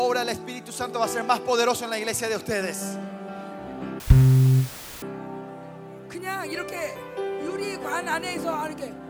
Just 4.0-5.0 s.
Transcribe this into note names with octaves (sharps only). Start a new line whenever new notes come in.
C3